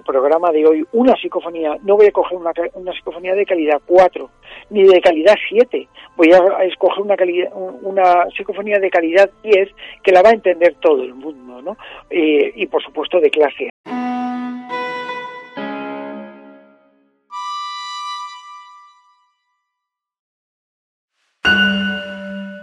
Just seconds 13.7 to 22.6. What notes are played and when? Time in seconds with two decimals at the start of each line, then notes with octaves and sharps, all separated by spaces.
13.86 B3
14.70 B4
15.57 G#3 C#4
17.33 B5 D6
21.45 G3 F#6 F7